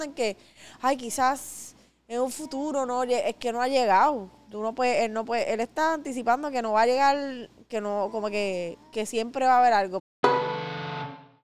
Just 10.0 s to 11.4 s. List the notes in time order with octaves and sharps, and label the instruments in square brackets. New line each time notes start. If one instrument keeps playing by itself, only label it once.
[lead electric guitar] C#3 A4 [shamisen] B4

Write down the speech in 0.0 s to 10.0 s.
en que, ay, quizás en un futuro no es que no ha llegado. Tú no puedes, él no puede, él está anticipando que no va a llegar, que no, como que, que siempre va a haber algo.